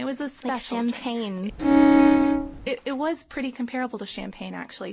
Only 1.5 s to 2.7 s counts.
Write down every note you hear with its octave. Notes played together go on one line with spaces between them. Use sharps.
C#4 D#4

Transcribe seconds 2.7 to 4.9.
It, it was pretty comparable to champagne actually.